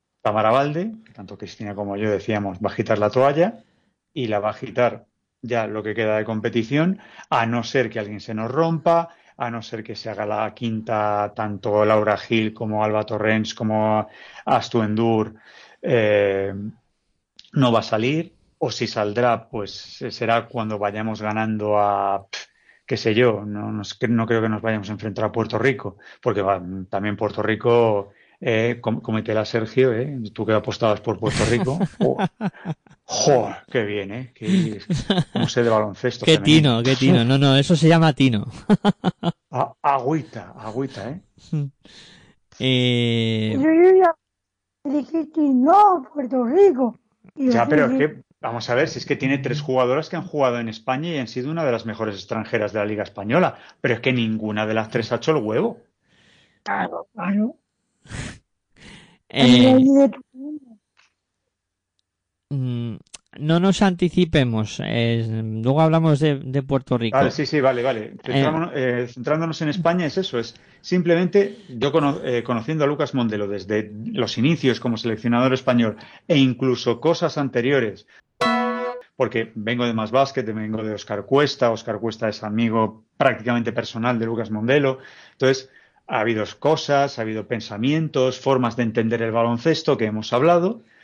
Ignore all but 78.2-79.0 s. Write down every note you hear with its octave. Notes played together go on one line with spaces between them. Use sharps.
A#3 B3 F#4 B4 E5 F#6